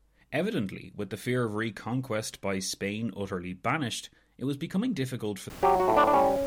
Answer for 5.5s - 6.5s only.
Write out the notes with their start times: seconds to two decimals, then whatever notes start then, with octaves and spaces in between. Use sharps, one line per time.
5.63 F#3 G4
5.80 F#4
5.88 A2
5.97 D4
6.07 D4
6.13 G3 C#4